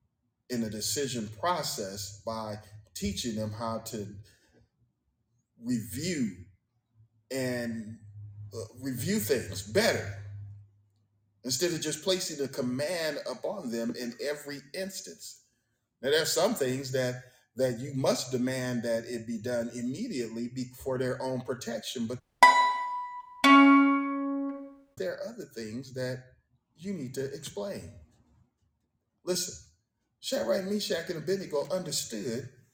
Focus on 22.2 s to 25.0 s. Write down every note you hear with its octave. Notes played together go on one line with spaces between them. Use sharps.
B5
C#4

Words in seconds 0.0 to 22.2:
in the decision process by teaching them how to review and uh, review things better instead of just placing a command upon them in every instance. Now, there's some things that that you must demand that it be done immediately be, for their own protection, but